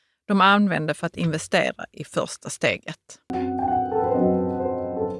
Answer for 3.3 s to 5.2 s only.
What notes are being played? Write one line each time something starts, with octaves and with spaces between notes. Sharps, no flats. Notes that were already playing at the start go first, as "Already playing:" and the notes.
Already playing: F#2 F#3 C4 F#5
G5
F#5
A4
B4
C5
F#2 F#3 C4 D#5
C5
A4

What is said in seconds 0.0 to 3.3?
de använder för att investera i första steget.